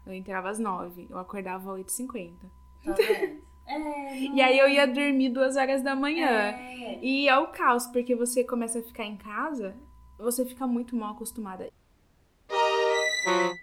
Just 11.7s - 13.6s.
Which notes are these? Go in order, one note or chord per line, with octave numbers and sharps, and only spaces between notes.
G4 A#4 D#5 A#5
B6
F3 F#3